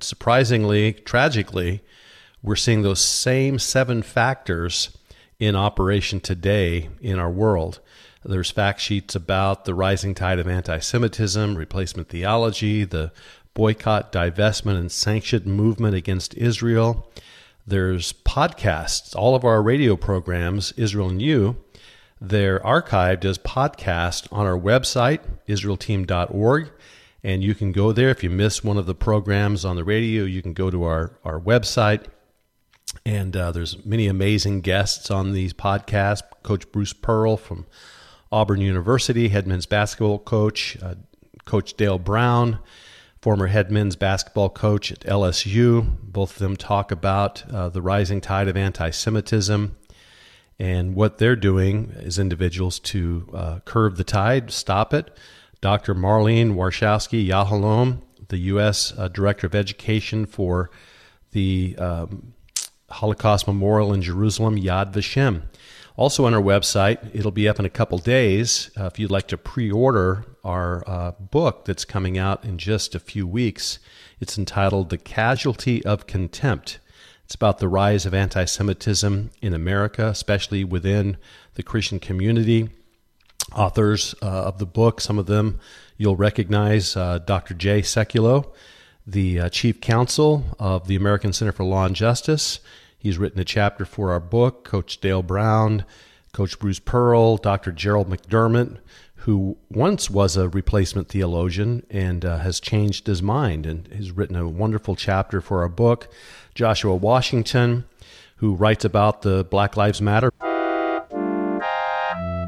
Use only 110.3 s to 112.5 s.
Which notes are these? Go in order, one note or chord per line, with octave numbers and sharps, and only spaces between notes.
E4 F#4 G4 B4 D#5 F5
G3 A3 D4 F4
C5 D#5 F5 G5 G#5 A#5
F2 E5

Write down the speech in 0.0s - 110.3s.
surprisingly, tragically, we're seeing those same seven factors in operation today in our world. There's fact sheets about the rising tide of anti Semitism, replacement theology, the boycott, divestment, and sanction movement against Israel. There's podcasts. All of our radio programs, Israel You, they're archived as podcast on our website, israelteam.org. And you can go there. If you miss one of the programs on the radio, you can go to our, our website and uh, there's many amazing guests on these podcasts. Coach Bruce Pearl from Auburn University, head men's basketball coach. Uh, coach Dale Brown, former head men's basketball coach at LSU. Both of them talk about uh, the rising tide of anti Semitism and what they're doing as individuals to uh, curb the tide, stop it. Dr. Marlene Warshawski Yahalom, the U.S. Uh, Director of Education for the um, Holocaust Memorial in Jerusalem, Yad Vashem. Also on our website, it'll be up in a couple days. Uh, if you'd like to pre order our uh, book that's coming out in just a few weeks, it's entitled The Casualty of Contempt. It's about the rise of anti Semitism in America, especially within the Christian community. Authors uh, of the book, some of them you'll recognize uh, Dr. Jay Sekulow the uh, chief counsel of the American Center for Law and Justice. He's written a chapter for our book, Coach Dale Brown, Coach Bruce Pearl, Dr. Gerald McDermott, who once was a replacement theologian and uh, has changed his mind and has written a wonderful chapter for our book. Joshua Washington, who writes about the Black Lives Matter